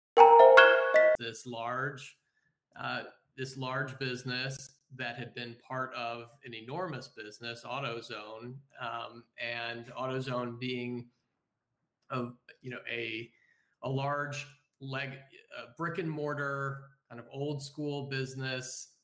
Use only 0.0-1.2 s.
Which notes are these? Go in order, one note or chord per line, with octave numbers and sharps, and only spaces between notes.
A#4 G5 G#5 A#5
C5 E5
C#6 F6 F#6 G#6 E7 G7
D#5 B6